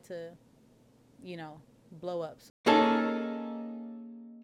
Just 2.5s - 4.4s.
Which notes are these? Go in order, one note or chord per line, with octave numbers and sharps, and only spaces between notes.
A#3 C#4 D#4 G#4 A4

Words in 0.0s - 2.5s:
to, you know, blow ups,